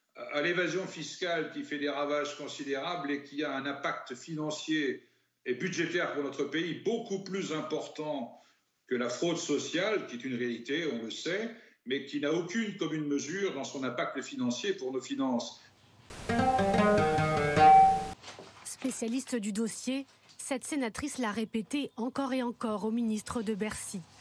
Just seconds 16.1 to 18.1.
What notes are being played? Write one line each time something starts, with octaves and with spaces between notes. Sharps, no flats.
A#3
C4
G3
A#3
G#3
D#3
D#3
D3
D#3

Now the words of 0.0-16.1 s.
à l'évasion fiscale qui fait des ravages considérables et qui a un impact financier et budgétaire pour notre pays beaucoup plus important que la fraude sociale, qui est une réalité, on le sait, mais qui n'a aucune commune mesure dans son impact financier pour nos finances.